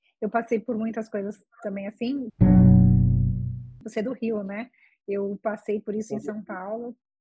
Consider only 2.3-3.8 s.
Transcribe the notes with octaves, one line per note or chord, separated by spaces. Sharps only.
F#1 B2 F#3 D4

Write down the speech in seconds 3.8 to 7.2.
Você é do Rio, né? Eu passei por isso em São Paulo.